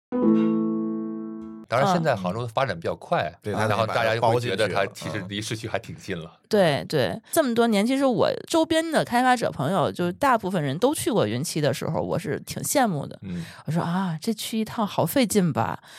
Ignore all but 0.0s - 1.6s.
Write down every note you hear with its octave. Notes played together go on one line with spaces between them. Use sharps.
B3
E3 A3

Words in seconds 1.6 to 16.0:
当然，嗯现在杭州的发展比较快，对它然后大家包会觉得它其实嗯离市区还挺近了。对对，这么多年，其实我周边的开发者朋友，就大部分人都去过云栖的时候，我是挺羡慕的。嗯，我说啊，这去一趟好费劲吧？